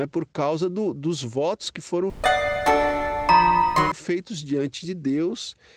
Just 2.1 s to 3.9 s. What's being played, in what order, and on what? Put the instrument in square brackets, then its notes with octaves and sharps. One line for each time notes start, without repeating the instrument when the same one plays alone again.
[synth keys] D5 A6 C7 [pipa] D#5 F#5
[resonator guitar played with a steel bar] D4 [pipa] F#4 A4
[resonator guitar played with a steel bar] F3 [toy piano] A#5 [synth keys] B5 D#6
[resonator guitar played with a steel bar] D#3 F#3 [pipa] C6